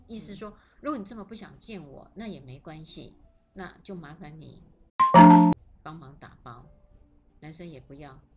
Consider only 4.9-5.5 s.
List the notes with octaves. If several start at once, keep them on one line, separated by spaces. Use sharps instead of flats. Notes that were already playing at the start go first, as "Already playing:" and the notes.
C6
F3 A3 D4 A#5
A5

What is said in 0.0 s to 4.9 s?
意思说，如果你这么不想见我，那也没关系，那就麻烦你